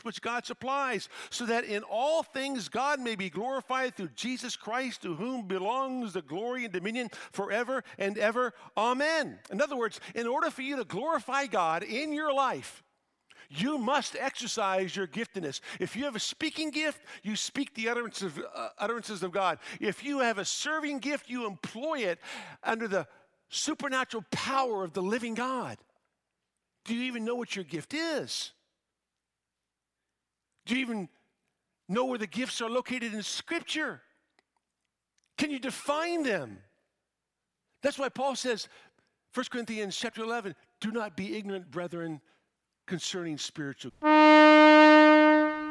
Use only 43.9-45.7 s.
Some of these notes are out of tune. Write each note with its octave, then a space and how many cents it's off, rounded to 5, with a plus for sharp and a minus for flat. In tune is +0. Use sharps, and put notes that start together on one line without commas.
D#4 -35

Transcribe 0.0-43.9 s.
which God supplies, so that in all things God may be glorified through Jesus Christ, to whom belongs the glory and dominion forever and ever. Amen. In other words, in order for you to glorify God in your life, you must exercise your giftedness. If you have a speaking gift, you speak the utterances of, uh, utterances of God. If you have a serving gift, you employ it under the supernatural power of the living God. Do you even know what your gift is? Do you even know where the gifts are located in Scripture? Can you define them? That's why Paul says, 1 Corinthians chapter 11, do not be ignorant, brethren, concerning spiritual